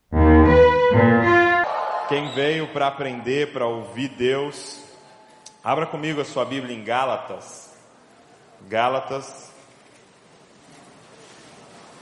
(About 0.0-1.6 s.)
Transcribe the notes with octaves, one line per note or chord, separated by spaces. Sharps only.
D#2
B4
A#2
F4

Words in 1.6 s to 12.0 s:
Quem veio para aprender, para ouvir Deus? Abra comigo a sua Bíblia em Gálatas. Gálatas.